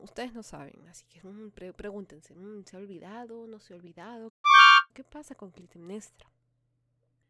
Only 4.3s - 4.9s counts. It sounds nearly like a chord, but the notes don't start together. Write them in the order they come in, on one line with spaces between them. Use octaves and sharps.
D6 C#6 G6 F6